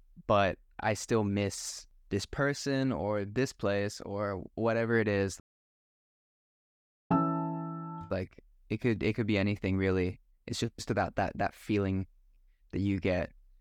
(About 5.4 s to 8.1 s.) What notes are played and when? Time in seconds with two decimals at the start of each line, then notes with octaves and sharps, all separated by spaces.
7.10 E3 C#4 A5 E6